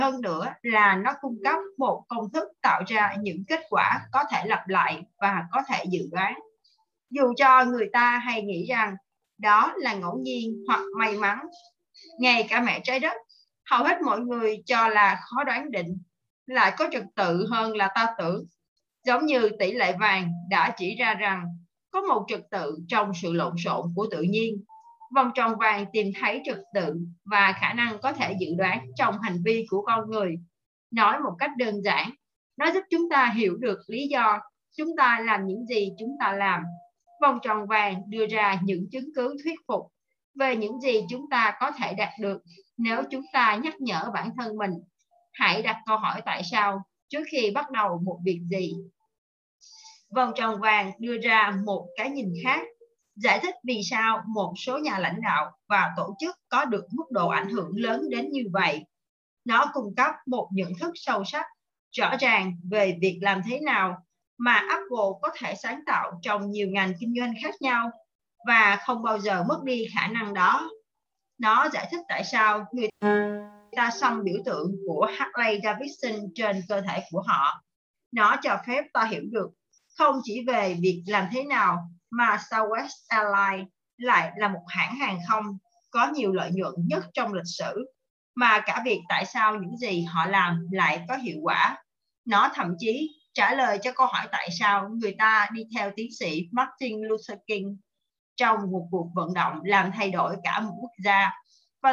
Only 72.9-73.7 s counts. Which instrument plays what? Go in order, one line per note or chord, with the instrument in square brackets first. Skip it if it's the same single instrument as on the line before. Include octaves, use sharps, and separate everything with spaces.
[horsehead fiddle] G#3